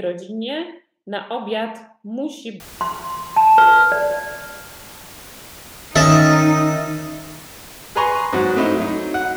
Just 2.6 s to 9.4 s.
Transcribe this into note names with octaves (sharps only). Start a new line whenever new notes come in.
C6
A5
B4
D5
D#3 C#4 D#4 D#5 E5 A5
G#4 B4 G#5 A#5 C6 C#6
G#2 F#3 F#4
A3 C4 D#4 E4
F#3 D#4
F#5